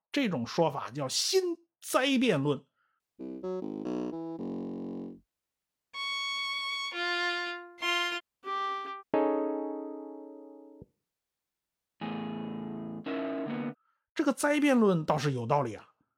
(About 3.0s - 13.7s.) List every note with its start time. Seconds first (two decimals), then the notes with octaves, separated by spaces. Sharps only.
3.19 C2
3.43 F#3
3.62 G#1
3.84 B1
4.12 E3
4.38 F#1
5.96 C#6
6.94 F4
7.80 F4 C6
8.44 G4
9.14 C#4 D#4 G#4 A4 C#5 D#5
12.01 E2 A2 G#4
13.06 C#4 D#4 E4 A#4 E5
13.46 D3 A#3 B3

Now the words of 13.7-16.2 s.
这个灾变论倒是有道理啊，